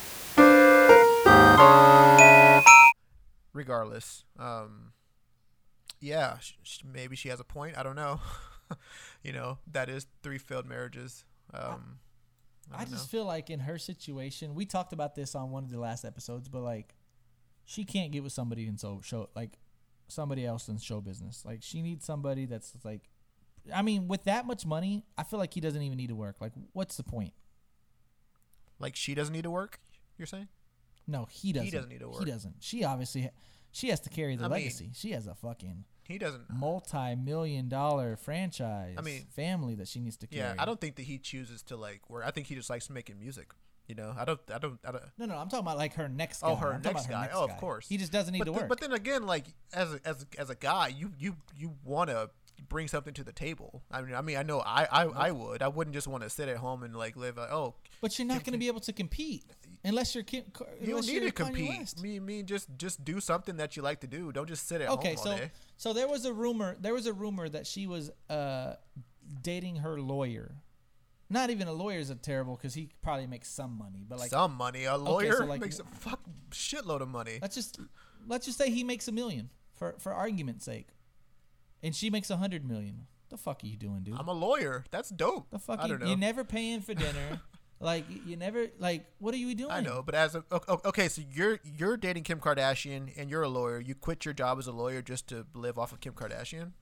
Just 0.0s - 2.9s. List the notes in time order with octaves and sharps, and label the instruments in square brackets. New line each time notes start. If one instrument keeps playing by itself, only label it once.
[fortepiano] D4 [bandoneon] B4 F5 [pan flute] C5
[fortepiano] A#4
[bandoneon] D#2 G#2 G6 [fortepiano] G4 [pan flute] D#6
[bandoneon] C#3 D4 [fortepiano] C#5 C6
[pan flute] E5 [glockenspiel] D#7
[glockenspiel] A#5 D7 D#7 [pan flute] E6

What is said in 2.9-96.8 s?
regardless, um, yeah, sh- sh- maybe she has a point. I don't know. you know, that is three failed marriages. Um, I, don't just know. feel like in her situation, we talked about this on one of the last episodes, but like, she can't get with somebody in so show like somebody else in show business. Like, she needs somebody that's like, I mean, with that much money, I feel like he doesn't even need to work. Like, what's the point? like she doesn't need to work. You're saying? No, he doesn't. He doesn't need to work. He doesn't. She obviously, she has to carry the I mean- legacy. she has a fucking He doesn't. multi-million dollar franchise. I mean- family that she needs to carry. Yeah, I don't think that he chooses to like work. I think he just likes making music. You know, I don't. I don't. I don't. No, no, I'm talking about like her next. Guy. Oh, her next guy. oh, of course. He just doesn't need but to th- work. but then again, like as a, as a, as a guy, you you you want to bring something to the table. I mean, I mean, I know I I, I would. I wouldn't just want to sit at home and like live. Like, oh, But you're not going to be able to compete unless you're Kim, you don't need to compete. Me me just just do something that you like to do. Don't just sit at Okay, home all so so there was a rumor. There was a rumor that she was uh, dating her lawyer. Not even a lawyer is a terrible because he probably makes some money, but like Some money. A lawyer so, like, makes a fuck shitload of money. let's just let's just say he makes a million for for argument's sake, and she makes a hundred million. The fuck are you doing, dude? I'm a lawyer. That's dope. the fuck I you, don't know. you're never paying for dinner. like you never like what are you doing? I know, but as a okay, so you're you're dating Kim Kardashian and you're a lawyer. You quit your job as a lawyer just to live off of Kim Kardashian?